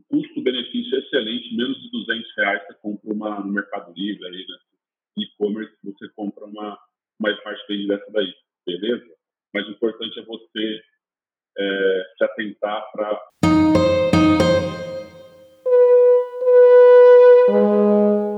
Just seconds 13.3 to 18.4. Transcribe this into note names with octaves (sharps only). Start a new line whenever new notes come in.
D#4
C5
D#4
C5
B4
B4
G#3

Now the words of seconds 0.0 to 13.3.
custo-benefício excelente, menos de 200 reais você compra uma no Mercado Livre aí, né? e-commerce, você compra uma, uma Smart Band dessa daí, beleza? Mas o importante é você é, se atentar para,